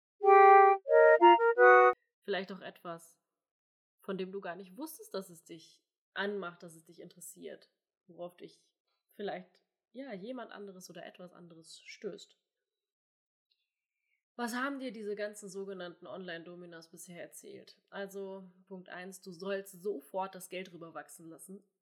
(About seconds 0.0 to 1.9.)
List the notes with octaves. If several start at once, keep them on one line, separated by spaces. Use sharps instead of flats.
G4 G#4 G5
A#4 C#5 D#5
F4 F5 A#5
A#4
F#4 B4 F#5 D#6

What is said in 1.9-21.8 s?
Vielleicht auch etwas, von dem du gar nicht wusstest, dass es dich anmacht, dass es dich interessiert, worauf dich vielleicht ja jemand anderes oder etwas anderes stößt. Was haben dir diese ganzen sogenannten Online-Dominas bisher erzählt? Also, Punkt 1, du sollst sofort das Geld rüberwachsen lassen.